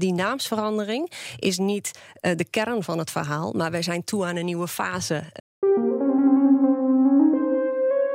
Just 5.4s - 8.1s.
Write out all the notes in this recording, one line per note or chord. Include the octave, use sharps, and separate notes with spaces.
G4
A#3
C4
C#4
C4
C#4
C4
C#4
C4
C#4
C4
C#4
D#4
C5
C#5